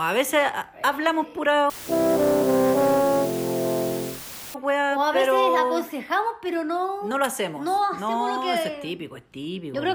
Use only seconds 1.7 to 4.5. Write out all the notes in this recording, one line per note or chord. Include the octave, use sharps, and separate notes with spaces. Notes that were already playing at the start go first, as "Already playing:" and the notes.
E2 C3 E3 G3 E4
D4
C4
C#4
C3 F3 A3